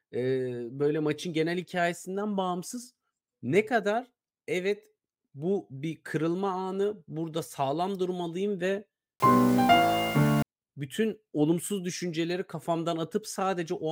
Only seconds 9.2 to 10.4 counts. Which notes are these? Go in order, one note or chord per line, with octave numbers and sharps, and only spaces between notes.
B1 B2 G3 B3 C6
G5
A1 A2 E3 F5
D2 D3 A3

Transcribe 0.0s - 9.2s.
e, böyle maçın genel hikayesinden bağımsız ne kadar evet bu bir kırılma anı burada sağlam durmalıyım ve